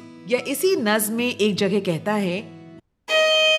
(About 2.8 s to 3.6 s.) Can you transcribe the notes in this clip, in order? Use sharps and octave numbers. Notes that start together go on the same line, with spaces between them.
D#5